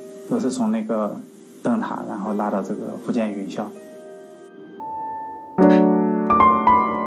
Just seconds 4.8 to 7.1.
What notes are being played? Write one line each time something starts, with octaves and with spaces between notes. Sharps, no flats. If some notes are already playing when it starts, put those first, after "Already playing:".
Already playing: A5
F#3 A3 D4
D6
C6
B5